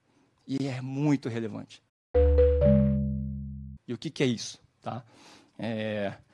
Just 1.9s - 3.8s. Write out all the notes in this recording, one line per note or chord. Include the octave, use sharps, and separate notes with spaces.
D2 B4
B4
C#3 G#3 D5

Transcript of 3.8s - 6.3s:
E o que, que é isso? Tá? É,